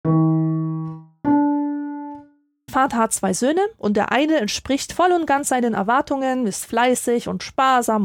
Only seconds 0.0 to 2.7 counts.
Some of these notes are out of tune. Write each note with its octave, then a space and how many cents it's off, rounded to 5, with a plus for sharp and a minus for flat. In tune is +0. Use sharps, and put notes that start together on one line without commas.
D#3 +45
D4 -20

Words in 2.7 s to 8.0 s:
Vater hat zwei Söhne und der eine entspricht voll und ganz seinen Erwartungen, ist fleißig und sparsam